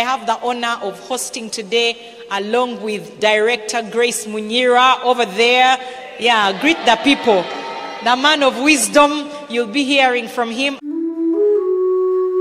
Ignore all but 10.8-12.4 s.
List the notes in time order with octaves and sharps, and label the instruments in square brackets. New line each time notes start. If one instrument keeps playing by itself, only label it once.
[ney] D4
E4
E4
G#4
F#4